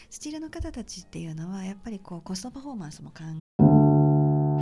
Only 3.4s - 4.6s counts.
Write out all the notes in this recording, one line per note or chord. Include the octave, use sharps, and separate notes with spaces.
D2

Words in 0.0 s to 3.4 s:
スチールの方たちっていうのはやっぱりこうコストパフォーマンスも考